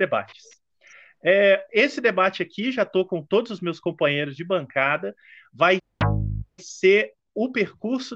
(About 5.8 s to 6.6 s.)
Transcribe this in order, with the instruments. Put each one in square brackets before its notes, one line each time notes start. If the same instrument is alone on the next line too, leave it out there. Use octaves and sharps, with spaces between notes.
[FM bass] G#1